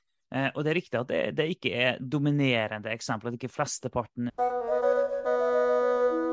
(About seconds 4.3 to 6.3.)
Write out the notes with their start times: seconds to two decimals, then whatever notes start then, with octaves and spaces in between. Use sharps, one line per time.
4.38 B3 F#5
4.49 B3
4.61 A#3
4.68 B3 D#5
4.82 B3 C#5
4.96 C#5
5.10 C#5
5.25 B3 D#5
5.40 E5
5.54 D#5
5.68 D#5
5.82 C#5
5.97 B4
6.11 E4